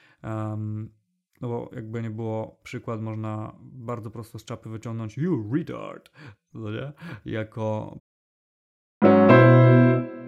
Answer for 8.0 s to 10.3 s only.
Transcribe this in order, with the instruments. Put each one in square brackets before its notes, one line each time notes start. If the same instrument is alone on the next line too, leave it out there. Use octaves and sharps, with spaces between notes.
[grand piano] G#2 F#3 C#4
[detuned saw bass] B2 [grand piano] E4 C5